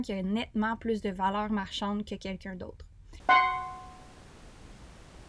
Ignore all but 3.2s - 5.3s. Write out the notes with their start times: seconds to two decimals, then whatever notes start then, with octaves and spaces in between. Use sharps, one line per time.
3.29 F#5 C6